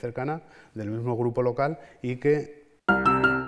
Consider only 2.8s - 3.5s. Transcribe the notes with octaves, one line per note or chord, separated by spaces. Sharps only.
C2 F6
C3 E6
C3 F6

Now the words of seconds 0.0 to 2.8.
cercana, del mismo grupo local y que